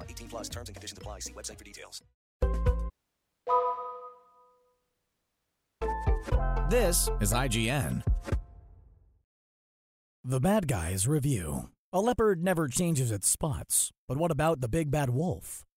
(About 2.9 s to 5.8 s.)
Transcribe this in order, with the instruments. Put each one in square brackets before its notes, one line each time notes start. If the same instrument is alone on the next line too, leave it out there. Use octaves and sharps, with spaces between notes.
[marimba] B4 F5 B5 D#6